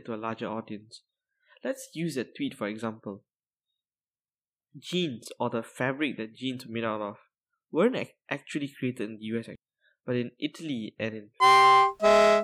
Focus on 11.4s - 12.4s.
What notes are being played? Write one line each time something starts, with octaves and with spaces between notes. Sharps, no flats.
G4 C6
G#3 E5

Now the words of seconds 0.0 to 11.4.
to a larger audience. Let's use that tweet for example. Jeans, or the fabric that jeans were made out of, weren't ac- actually created in the US, but in Italy and in